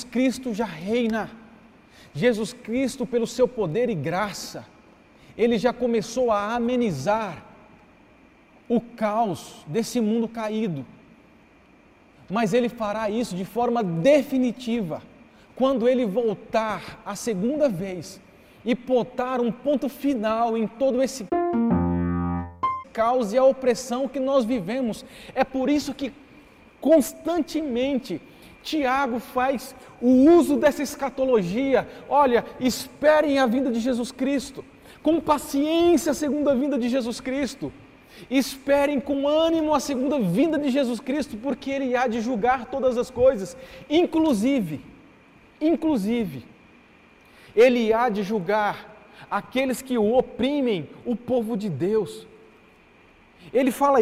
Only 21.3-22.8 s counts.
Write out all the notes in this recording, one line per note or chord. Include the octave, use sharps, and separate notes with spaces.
F4
A#3
F2
C6